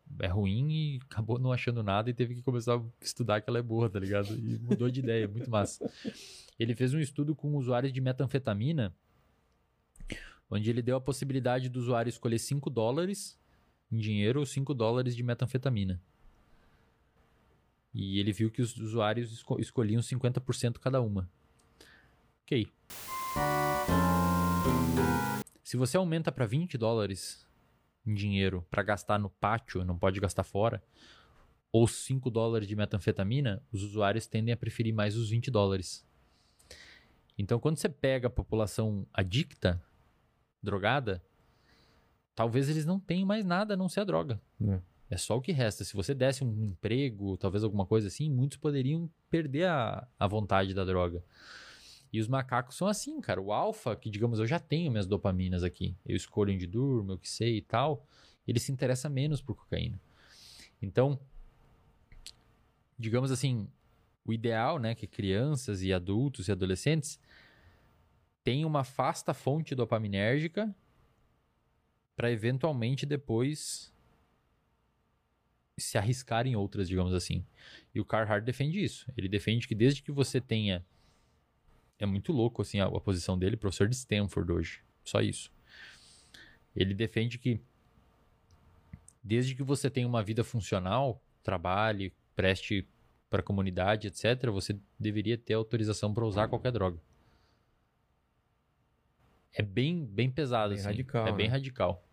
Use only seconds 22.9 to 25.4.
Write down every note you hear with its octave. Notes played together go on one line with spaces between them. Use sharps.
C6
D2 F#4 A#4 D5 B5
F2 A3 C#4 E4 A#4 C5
E2 C3 D4
G#2 G4 A#4 B4 G#5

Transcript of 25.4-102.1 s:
Se você aumenta para 20 dólares em dinheiro para gastar no pátio, não pode gastar fora, ou 5 dólares de metanfetamina, os usuários tendem a preferir mais os 20 dólares. Então, quando você pega a população adicta, drogada, talvez eles não tenham mais nada a não ser a droga. É. É só o que resta. Se você desse um emprego, talvez alguma coisa assim, muitos poderiam perder a, a vontade da droga. E os macacos são assim, cara. O alfa, que digamos, eu já tenho minhas dopaminas aqui. Eu escolho onde durmo, eu que sei e tal. Ele se interessa menos por cocaína. Então, digamos assim, o ideal, né, que crianças e adultos e adolescentes tenham uma vasta fonte dopaminérgica para eventualmente depois se arriscar em outras, digamos assim. E o Carhart defende isso. Ele defende que desde que você tenha é muito louco assim a, a posição dele, professor de Stanford hoje. Só isso. Ele defende que desde que você tenha uma vida funcional, trabalhe, preste para a comunidade, etc., você deveria ter autorização para usar qualquer droga. É bem, bem pesado, Bem assim. radical, É bem né? radical.